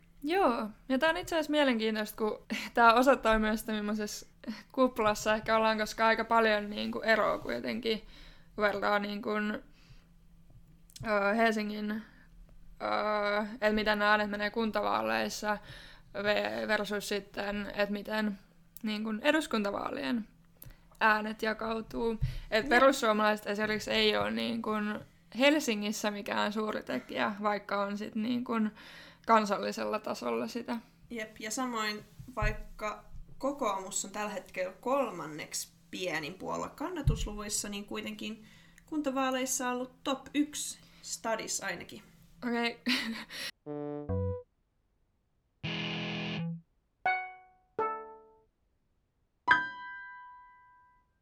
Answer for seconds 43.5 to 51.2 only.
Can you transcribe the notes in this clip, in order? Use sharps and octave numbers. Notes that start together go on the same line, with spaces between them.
D3
F#2 B4
E3 G#3
F#5
A4
B5 G6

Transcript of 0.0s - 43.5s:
Joo, ja tämä on itse asiassa mielenkiintoista, kun tämä osoittaa myös, että millaisessa kuplassa ehkä ollaan, koska aika paljon niin kuin eroa kuitenkin, kun vertaa niin kuin, ö, Helsingin, ö, että miten nämä äänet menee kuntavaaleissa ve- versus sitten, että miten niin kuin eduskuntavaalien äänet jakautuu. Et perussuomalaiset esimerkiksi ei ole niin kuin Helsingissä mikään suuri tekijä, vaikka on sitten niin kuin kansallisella tasolla sitä. Jep, ja samoin vaikka kokoomus on tällä hetkellä kolmanneksi pienin puolue kannatusluvuissa, niin kuitenkin kuntavaaleissa on ollut top 1 stadis ainakin. Okei, okay.